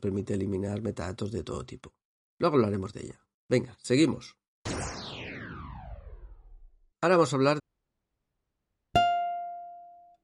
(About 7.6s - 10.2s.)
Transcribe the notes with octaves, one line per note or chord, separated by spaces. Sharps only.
F5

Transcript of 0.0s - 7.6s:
permite eliminar metadatos de todo tipo. Luego hablaremos de ella. Venga, seguimos. Ahora vamos a hablar